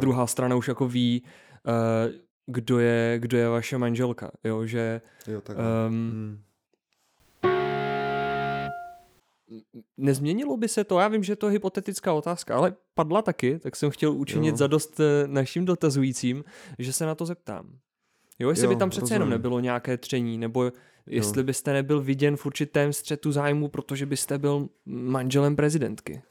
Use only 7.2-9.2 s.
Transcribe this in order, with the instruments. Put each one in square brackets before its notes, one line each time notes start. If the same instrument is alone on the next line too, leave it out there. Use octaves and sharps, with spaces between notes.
[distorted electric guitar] C#2 [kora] F#4 [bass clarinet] G#4 [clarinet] F5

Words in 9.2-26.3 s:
Nezměnilo by se to, já vím, že to je hypotetická otázka, ale padla taky, tak jsem chtěl učinit jo. zadost eh, našim dotazujícím, že se na to zeptám. Jo, jestli jo, by tam přece rozumím. jenom nebylo nějaké tření, nebo jestli jo. byste nebyl viděn v určitém střetu zájmu, protože byste byl manželem prezidentky.